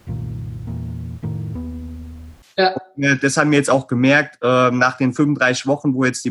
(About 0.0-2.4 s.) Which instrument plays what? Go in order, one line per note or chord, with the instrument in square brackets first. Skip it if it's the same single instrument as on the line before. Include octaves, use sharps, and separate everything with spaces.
[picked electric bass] F#1 C2 A#2 D#3
E2 A#2
F1 A2 D#3
D#2 B3